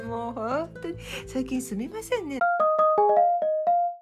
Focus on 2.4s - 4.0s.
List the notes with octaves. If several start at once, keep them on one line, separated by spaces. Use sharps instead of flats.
F5 F6
D#5 D#6
D#5 D#6
G#4 G#5
D#5
F5
D#5
F5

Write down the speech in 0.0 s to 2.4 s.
もう本当に最近すみませんね。